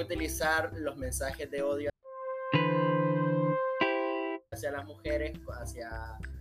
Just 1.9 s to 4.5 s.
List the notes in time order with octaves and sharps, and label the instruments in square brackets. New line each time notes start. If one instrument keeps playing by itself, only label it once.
[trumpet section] C5
[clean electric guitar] D3 E3 B4
E4 G4